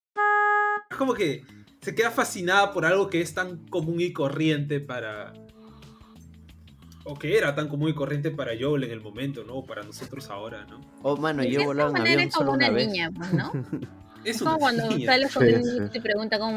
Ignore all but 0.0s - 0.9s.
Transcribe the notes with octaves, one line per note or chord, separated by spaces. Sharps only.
G#4